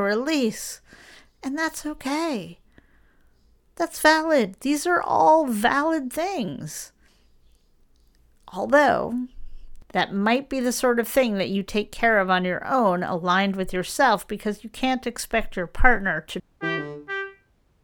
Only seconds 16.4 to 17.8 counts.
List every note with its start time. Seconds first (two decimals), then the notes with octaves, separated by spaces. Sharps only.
16.62 E3 G4
16.78 D3
17.09 G4